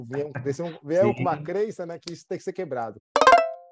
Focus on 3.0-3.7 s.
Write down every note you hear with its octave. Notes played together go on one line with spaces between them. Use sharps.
D5
D#5
C5
F5
E5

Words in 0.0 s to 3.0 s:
viemos, viemos com uma crença, né, que isso tem que ser quebrado,